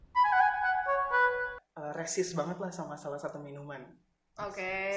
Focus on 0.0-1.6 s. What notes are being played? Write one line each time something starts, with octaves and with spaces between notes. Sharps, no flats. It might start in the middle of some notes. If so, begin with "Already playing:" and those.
B5
G#5
F#5
G#5
F#5
C#5
B4